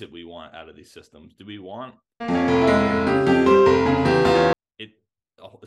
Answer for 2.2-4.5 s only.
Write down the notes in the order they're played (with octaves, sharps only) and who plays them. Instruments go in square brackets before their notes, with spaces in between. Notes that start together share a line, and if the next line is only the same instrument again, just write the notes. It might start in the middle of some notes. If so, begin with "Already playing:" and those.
Already playing: [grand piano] A#3
[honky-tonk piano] F2
[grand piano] C#4
[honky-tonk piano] F1
[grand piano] E4
[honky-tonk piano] G#3
F1
[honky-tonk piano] C#3 [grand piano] G4
[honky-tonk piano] F2 [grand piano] G4
[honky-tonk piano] G3 [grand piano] C5
[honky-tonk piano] F1 [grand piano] A#4
[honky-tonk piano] C#3 [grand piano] G#4
[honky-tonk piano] E2 [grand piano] G4
[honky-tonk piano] E2 [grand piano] F4
[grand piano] C#4